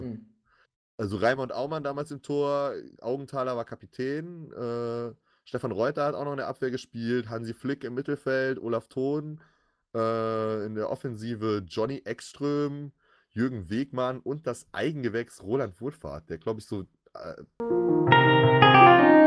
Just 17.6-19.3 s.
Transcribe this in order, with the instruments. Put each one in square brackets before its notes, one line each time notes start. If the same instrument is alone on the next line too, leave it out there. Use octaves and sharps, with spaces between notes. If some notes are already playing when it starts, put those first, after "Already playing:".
Already playing: [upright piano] A#3
F3
D#3
C3
[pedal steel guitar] A#4
[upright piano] D#3
C3
[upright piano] C4 [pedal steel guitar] G#4
[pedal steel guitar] G4
[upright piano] F3
[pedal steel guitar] F4
[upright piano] C#4 [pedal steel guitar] D#4